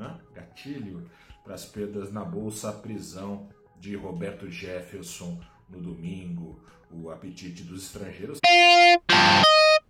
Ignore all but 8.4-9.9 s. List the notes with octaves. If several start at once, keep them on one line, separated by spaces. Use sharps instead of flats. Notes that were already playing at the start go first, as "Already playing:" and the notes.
F4
G2 F3
D#5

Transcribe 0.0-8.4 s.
gatilho para as perdas na bolsa, a prisão de Roberto Jefferson no domingo. O apetite dos estrangeiros